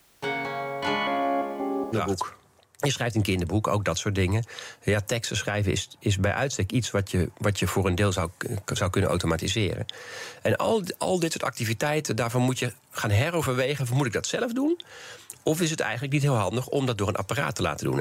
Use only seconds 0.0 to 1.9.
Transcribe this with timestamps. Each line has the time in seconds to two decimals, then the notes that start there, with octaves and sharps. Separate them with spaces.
0.22 C#3 A#3 F#5
0.45 C#4
0.82 G#3 D4 F4 B5 C#6 F#6
1.07 C#4 C#5 F5
1.60 C#4 G4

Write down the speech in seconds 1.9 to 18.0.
kinderboek. Je schrijft een kinderboek, ook dat soort dingen. Ja, teksten schrijven is, is bij uitstek iets wat je, wat je voor een deel zou, zou kunnen automatiseren. En al, al dit soort activiteiten, daarvan moet je gaan heroverwegen: moet ik dat zelf doen? Of is het eigenlijk niet heel handig om dat door een apparaat te laten doen?